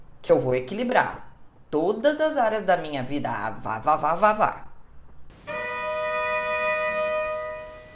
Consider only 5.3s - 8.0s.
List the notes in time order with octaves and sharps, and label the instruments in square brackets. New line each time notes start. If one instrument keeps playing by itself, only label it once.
[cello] B4 D#5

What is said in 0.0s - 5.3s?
que eu vou equilibrar todas as áreas da minha vida, ah, vá, vá, vá, vá, vá.